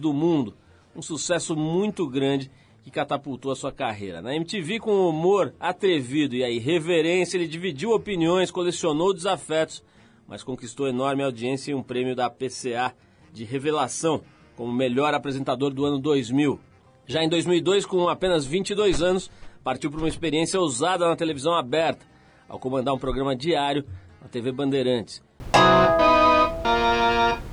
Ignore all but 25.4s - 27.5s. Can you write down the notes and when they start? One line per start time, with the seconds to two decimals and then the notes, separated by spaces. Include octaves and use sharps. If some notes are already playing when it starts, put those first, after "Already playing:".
25.54 C3 E3 F#3 G#4
25.99 B3 D#4
26.65 A#3 F4